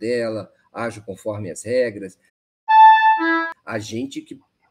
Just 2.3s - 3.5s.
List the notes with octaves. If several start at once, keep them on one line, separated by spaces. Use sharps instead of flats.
A5
E4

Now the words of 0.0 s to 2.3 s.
dela, ajo conforme as regras.